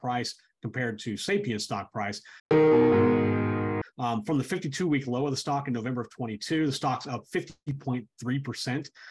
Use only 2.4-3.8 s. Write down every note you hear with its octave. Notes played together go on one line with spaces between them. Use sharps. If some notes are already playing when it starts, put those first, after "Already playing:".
D#3
B2
G#2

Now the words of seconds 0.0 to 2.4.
price compared to Sapiens stock price.